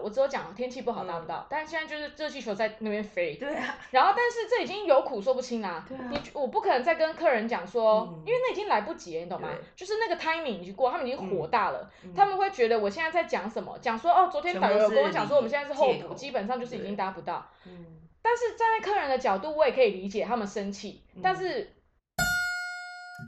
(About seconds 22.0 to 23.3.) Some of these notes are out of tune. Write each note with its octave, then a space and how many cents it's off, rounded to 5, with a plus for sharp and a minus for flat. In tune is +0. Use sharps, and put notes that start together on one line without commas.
F5 +45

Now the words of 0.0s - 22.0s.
我只有讲天气不好搭不到，但是现在就是热气球在那边飞。对啊。然后，但是这已经有苦说不清啦。对啊。你我不可能再跟客人讲说，因为那已经来不及了，你懂吗？就是那个 timing 已经过，他们已经火大了，他们会觉得我现在在讲什么？讲说哦，昨天导游有跟我讲说我们现在是候补，基本上就是已经搭不到。嗯。但是站在客人的角度，我也可以理解他们生气，但是。